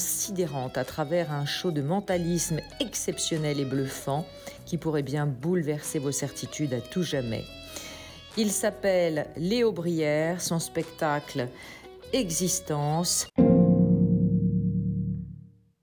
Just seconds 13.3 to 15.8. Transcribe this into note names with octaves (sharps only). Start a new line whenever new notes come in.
D1 F3 A#3 C4